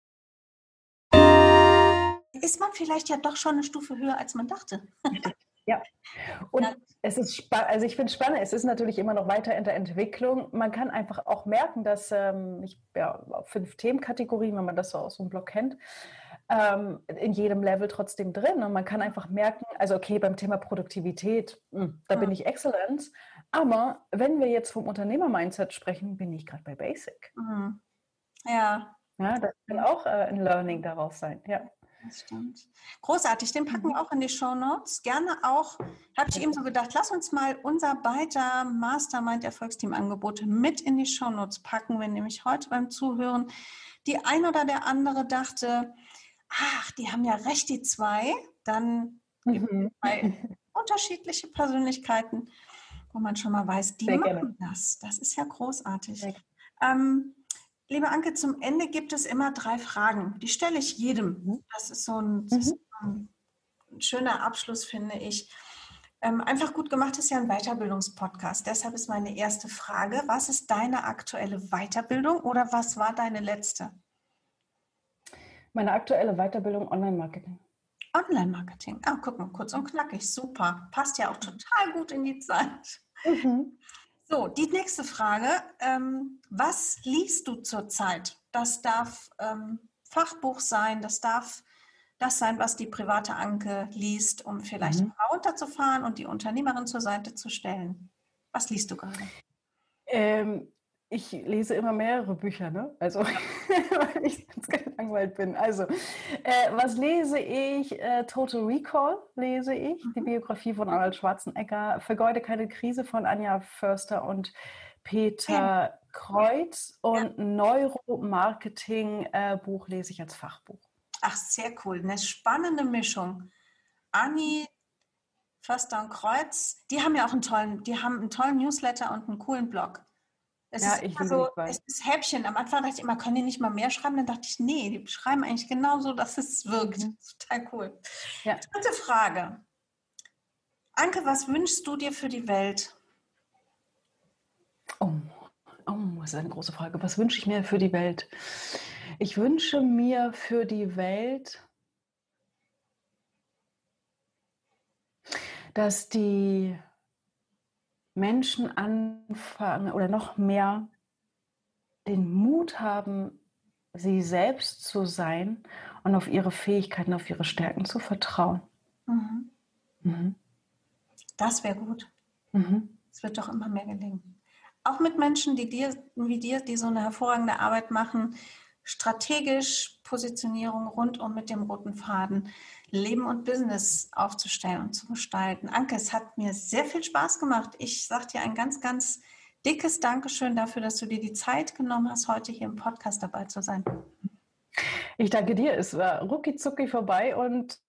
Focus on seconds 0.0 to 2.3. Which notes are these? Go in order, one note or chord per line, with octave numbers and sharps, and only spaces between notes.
F2 B3 D4 F4 G4 D#5 A#5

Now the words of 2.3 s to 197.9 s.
ist man vielleicht ja doch schon eine Stufe höher, als man dachte. Ja, und ja. es ist spannend, also ich finde es spannend, es ist natürlich immer noch weiter in der Entwicklung. Man kann einfach auch merken, dass ähm, ich ja fünf Themenkategorien, wenn man das so aus einem Blog kennt, ähm, in jedem Level trotzdem drin. Und man kann einfach merken, also okay, beim Thema Produktivität, mh, hm, da mhm. bin ich Excellence. Aber wenn wir jetzt vom Unternehmer-Mindset sprechen, bin ich gerade bei Basic. Mhm. Ja. Ja, das kann auch äh, ein Learning daraus sein, ja. Das stimmt. Großartig, den packen wir auch in die Show Notes. Gerne auch, habe ich eben so gedacht, lass uns mal unser beider Mastermind Erfolgsteam Angebote mit in die Show Notes packen, wenn nämlich heute beim Zuhören die ein oder der andere dachte, ach, die haben ja recht, die zwei, dann mhm. zwei unterschiedliche Persönlichkeiten, wo man schon mal weiß, die Sehr machen gerne. das. Das ist ja großartig. Ähm, liebe Anke, zum Ende gibt es immer drei Fragen. Die stelle ich jedem. Mhm. Das ist so ein, mhm. ist ein schöner Abschluss, finde ich. Ähm, einfach gut gemacht ist ja ein Weiterbildungspodcast. Deshalb ist meine erste Frage, was ist deine aktuelle Weiterbildung oder was war deine letzte? Meine aktuelle Weiterbildung Online-Marketing. Online-Marketing. Ah, guck mal, kurz und knackig, super. Passt ja auch total gut in die Zeit. Mhm. So, die nächste Frage. Ähm, was liest du zurzeit? Das darf ähm, Fachbuch sein, das darf das sein, was die private Anke liest, um vielleicht mhm. runterzufahren und die Unternehmerin zur Seite zu stellen. Was liest du gerade? Ähm, ich lese immer mehrere Bücher, ne? Also, weil ich ganz gelangweilt bin. Also, äh, was lese ich? Äh, Total Recall lese ich, die mhm. Biografie von Arnold Schwarzenegger. Vergeude keine Krise von Anja Förster und Peter. Kreuz. Und ja. Neuromarketing-Buch äh, lese ich als Fachbuch. Ach, sehr cool. Eine spannende Mischung. Anni Förster und Kreuz, die haben ja auch einen tollen, die haben einen tollen Newsletter und einen coolen Blog. Es ja, ist ich so, es ist Häppchen. Am Anfang dachte ich immer, können die nicht mal mehr schreiben? Dann dachte ich, nee, die schreiben eigentlich genauso, dass es wirkt. Mhm. Total cool. Ja. Dritte Frage. Anke, was wünschst du dir für die Welt? Oh, oh, das ist eine große Frage. Was wünsche ich mir für die Welt? Ich wünsche mir für die Welt, dass die Menschen anfangen oder noch mehr den Mut haben, sie selbst zu sein und auf ihre Fähigkeiten, auf ihre Stärken zu vertrauen. Mhm. Mhm. Das wäre gut. Mhm. Es wird doch immer mehr gelingen. Auch mit Menschen, die dir, wie dir, die so eine hervorragende Arbeit machen, strategisch Positionierung rund um mit dem roten Faden Leben und Business aufzustellen und zu gestalten. Anke, es hat mir sehr viel Spaß gemacht. Ich sage dir ein ganz, ganz dickes Dankeschön dafür, dass du dir die Zeit genommen hast, heute hier im Podcast dabei zu sein. Ich danke dir. Es war rucki zucki vorbei und